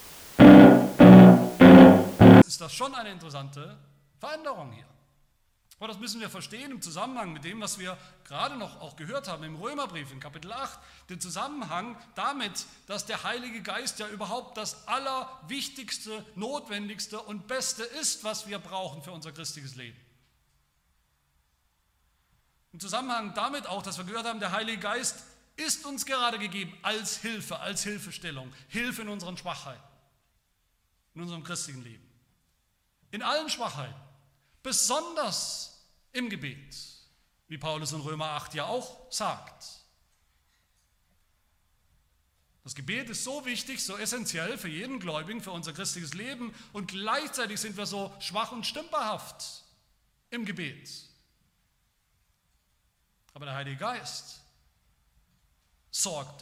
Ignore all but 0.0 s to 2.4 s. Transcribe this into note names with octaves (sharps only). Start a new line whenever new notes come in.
C3 G3 B3 D4
B2 F#3 B3 D4
G2 F#3 C4
A2 F#3 C4